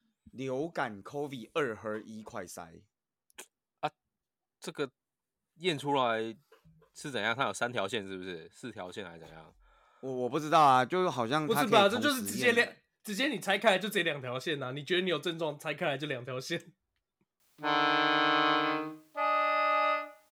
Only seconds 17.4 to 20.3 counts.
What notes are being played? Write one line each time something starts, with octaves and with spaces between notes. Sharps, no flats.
D3 D#3
D4 D#5 G#5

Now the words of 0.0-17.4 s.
流感 COVID 二合一快筛 啊，这个验出来。是怎样？它有三条线，是不是四条线还是怎样？我我不知道啊，就是好像不是吧？这就是直接两，直接你拆开来就直接两条线呐、啊。你觉得你有症状，拆开来就两条线。